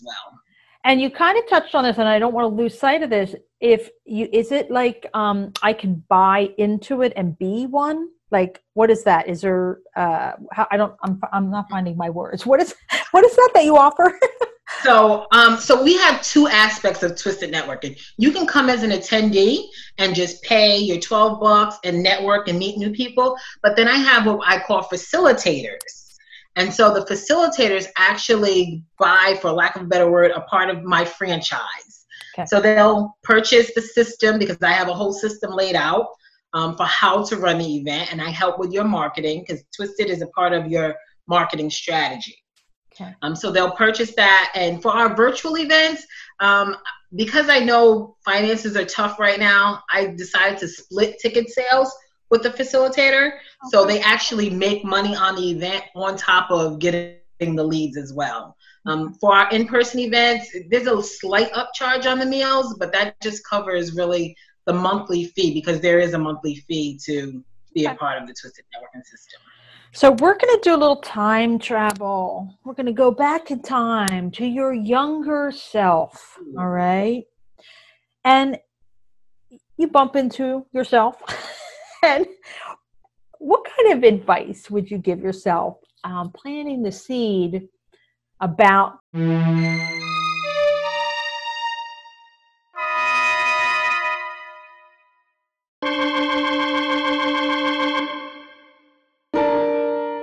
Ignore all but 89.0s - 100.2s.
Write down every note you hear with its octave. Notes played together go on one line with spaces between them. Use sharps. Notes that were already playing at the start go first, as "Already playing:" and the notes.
E3
C7
D#6
D5
A#5
A#5
F4 D#5 B5 D#6
D4 C5 C6 C#6
D4 A#4 A5